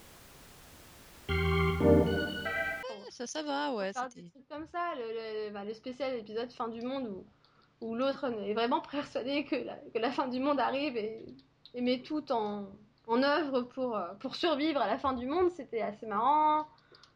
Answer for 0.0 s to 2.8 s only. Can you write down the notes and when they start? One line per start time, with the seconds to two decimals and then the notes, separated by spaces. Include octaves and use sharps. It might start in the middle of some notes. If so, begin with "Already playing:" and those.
1.29 E2 G4 C6 C#6 F6
1.80 F2 D#3 G3 A#3 D4
2.06 F#6
2.45 E5 G5